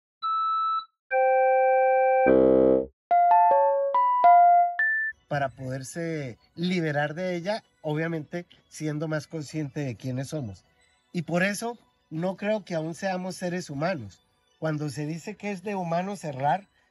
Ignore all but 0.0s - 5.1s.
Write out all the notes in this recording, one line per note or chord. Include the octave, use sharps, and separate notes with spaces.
E6
C5 G5
C2
F5
A5
C#5
B5
F5
A6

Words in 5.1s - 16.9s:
para poderse liberar de ella, obviamente siendo más consciente de quiénes somos. Y por eso no creo que aún seamos seres humanos. Cuando se dice que es de humanos errar,